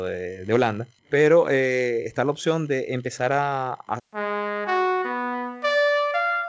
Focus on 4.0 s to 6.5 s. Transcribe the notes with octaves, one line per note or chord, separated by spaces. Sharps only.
G#3
F#4
B3
D5
F5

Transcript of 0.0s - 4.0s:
de, Holanda, pero eh, está la opción de empezar a,